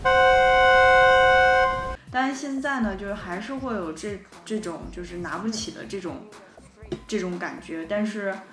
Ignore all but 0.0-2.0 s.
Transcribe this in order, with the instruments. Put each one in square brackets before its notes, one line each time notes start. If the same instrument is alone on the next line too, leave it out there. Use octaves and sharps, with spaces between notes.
[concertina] C5 F#5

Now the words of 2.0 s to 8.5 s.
但是现在呢，就是还是会有这这种就是拿不起的这种这种感觉，但是